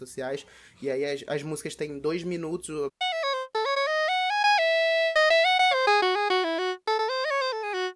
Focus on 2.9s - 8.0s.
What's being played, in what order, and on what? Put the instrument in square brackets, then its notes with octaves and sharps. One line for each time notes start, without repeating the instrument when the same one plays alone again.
[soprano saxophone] F#5
E5
C#5
C5
A4
C#5
C#5
D#5
F#5
G#5
G#5
E5
D#5
E5
F#5
F#5
C5
G#4
F#4
G#4
F#4
E4
F#4
A4
A4
C5
D#5
C#5
C5
A4
G#4
F#4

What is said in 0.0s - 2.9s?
sociais. E aí as, as músicas têm 2 minutos,